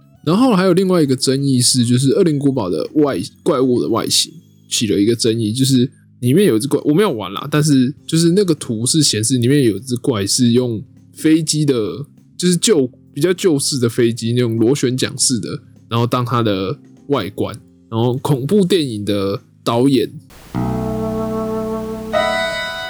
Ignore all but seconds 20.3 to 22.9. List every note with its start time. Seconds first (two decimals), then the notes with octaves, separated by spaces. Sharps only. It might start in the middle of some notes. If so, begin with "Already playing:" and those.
20.55 B1 A3
22.13 D#5 E5 F#5 B5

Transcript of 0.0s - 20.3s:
然后还有另外一个争议是，就是《恶灵古堡》的外怪物的外形起了一个争议，就是。里面有一只怪，我没有玩啦，但是就是那个图是显示里面有一只怪是用飞机的，就是旧比较旧式的飞机那种螺旋桨式的，然后当它的外观，然后恐怖电影的导演